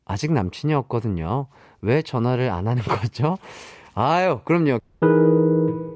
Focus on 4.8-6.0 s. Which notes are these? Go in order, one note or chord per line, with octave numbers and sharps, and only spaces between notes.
E3 D#4 G#4 A#4 B4